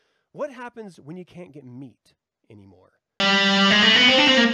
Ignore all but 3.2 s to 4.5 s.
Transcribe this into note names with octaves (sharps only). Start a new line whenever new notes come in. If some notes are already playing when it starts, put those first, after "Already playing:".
Already playing: G3
G#3
A3
B3
C4
D4
C4
A#3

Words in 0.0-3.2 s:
What happens when you can't get meat anymore?